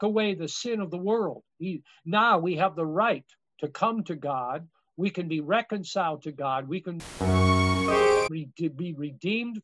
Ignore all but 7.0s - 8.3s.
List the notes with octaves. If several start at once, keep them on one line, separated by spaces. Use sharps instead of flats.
F#2 A#4 C#6
G4 G#4 C5 D#5 D7